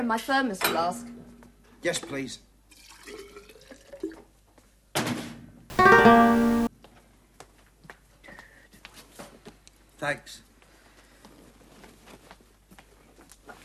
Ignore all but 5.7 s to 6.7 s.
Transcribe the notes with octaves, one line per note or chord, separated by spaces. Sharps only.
F#4
G4
A#4
D4
A#3